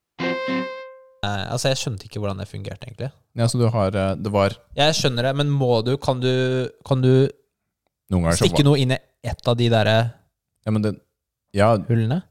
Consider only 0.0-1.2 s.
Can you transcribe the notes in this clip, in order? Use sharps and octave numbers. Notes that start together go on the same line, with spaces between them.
F3 C4 F#4 C5
F#3 C4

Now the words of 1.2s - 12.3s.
Altså, jeg skjønte ikke hvordan det fungerte, egentlig. Ja, så du har eh, Det var Jeg skjønner det, men må du Kan du, kan du stikke noe inn i ett av de derre Ja, men, det, ja, hullene?